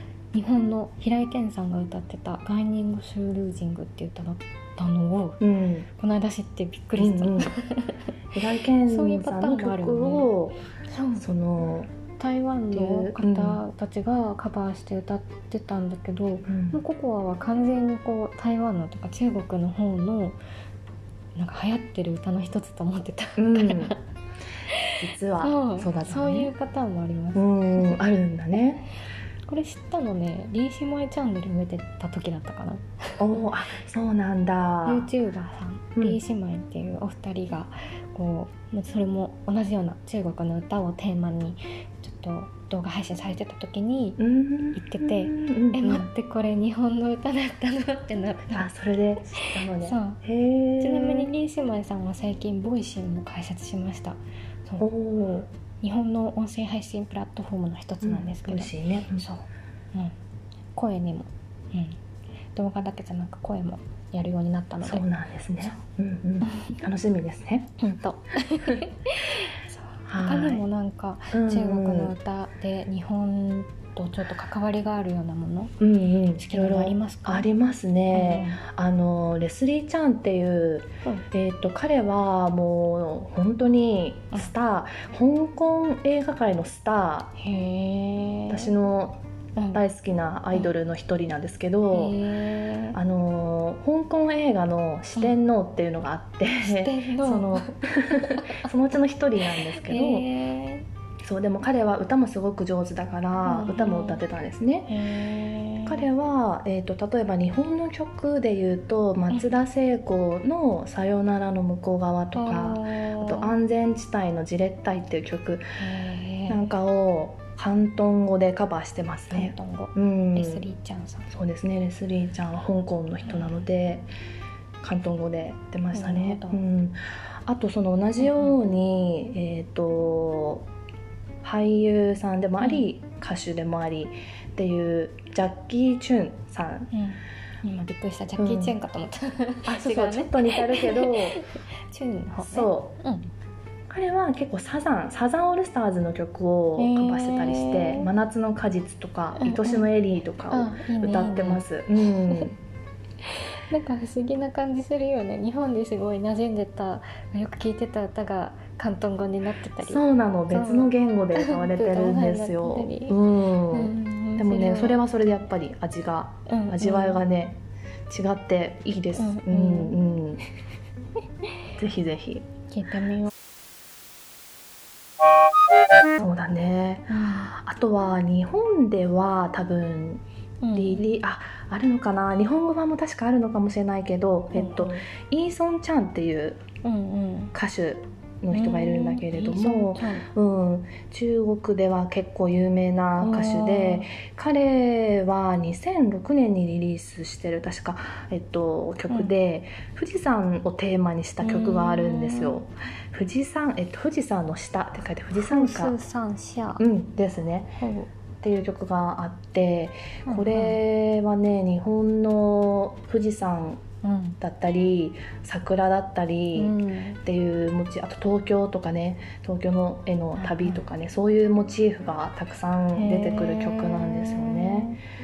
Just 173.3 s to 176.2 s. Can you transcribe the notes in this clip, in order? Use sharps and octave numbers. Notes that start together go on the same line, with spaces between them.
D#5 G5 C#6
D#6
G#4 D5 F5 G5
D5 E5 G5 G6
D#4